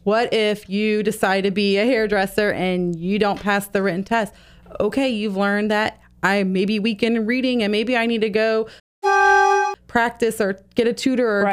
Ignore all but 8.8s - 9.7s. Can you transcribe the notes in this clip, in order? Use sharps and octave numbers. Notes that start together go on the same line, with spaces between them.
G4 G#5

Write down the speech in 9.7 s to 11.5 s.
practice or get a tutor or Right.